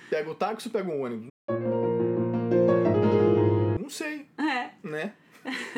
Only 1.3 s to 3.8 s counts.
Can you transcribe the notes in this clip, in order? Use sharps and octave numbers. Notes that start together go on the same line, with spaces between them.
A#2 C#5
C5
A#3
A#4
F3 A#4
A#2
A#2
A#3
F3 C5
A#2 C#5
G#2 E5
G#4
G#3 A#4
G#4
E3 F4
G#2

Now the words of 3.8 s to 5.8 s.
Não sei, É. né?